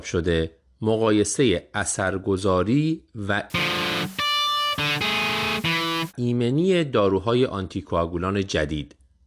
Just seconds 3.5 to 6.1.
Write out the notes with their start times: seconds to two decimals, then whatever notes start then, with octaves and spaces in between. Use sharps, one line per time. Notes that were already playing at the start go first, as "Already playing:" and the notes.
3.55 D3 F3
4.20 D5
4.79 D3
5.01 A3 G#4
5.65 E3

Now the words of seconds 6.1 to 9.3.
ایمنی داروهای آنتیکواگولان جدید.